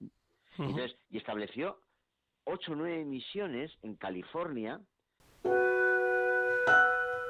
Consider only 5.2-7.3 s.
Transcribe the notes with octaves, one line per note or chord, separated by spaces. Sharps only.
F#4 B4 F#5
F#5 E6 F#6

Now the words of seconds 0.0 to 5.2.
Entonces, y estableció ocho o nueve misiones en California,